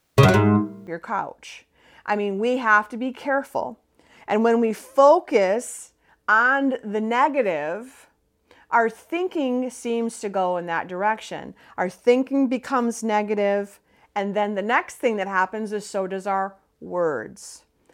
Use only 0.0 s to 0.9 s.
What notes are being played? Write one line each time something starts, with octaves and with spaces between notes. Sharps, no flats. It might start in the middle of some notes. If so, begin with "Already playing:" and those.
C#3
F#2
F#3
G#2